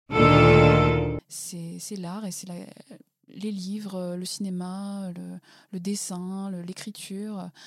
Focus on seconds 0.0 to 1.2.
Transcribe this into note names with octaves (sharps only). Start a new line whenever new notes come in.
D2 A#2 D#3 F4 A4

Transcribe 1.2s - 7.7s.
l'art et c'est la les livres, euh, le cinéma, le, dessin, l'écriture.